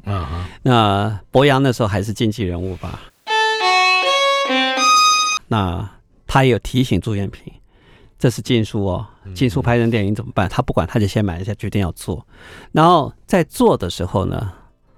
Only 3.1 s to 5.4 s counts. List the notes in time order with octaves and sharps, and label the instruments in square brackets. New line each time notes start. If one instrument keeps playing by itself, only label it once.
[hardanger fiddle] A4
F#4
C#5
C4
D#6